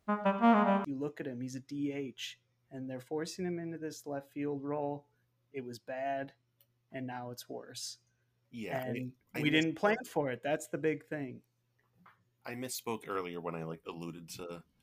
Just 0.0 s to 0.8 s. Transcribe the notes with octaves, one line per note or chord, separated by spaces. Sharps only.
G#3
G3
A#3
G#3
G3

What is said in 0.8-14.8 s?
You look at him, he's a DH, and they're forcing him into this left field role. It was bad, and now it's worse. Yeah, and I we miss- didn't plan for it. That's the big thing. I misspoke earlier when I like alluded to